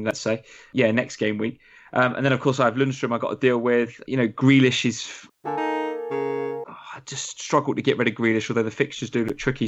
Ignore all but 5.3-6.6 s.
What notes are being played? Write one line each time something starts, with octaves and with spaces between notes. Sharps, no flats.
D3 A#3 A4 G#5
D#4
C#3 A#4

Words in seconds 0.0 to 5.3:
let's say. Yeah, next game week. Um, and then, of course, I have Lundstram I've got to deal with. You know, Grealish is.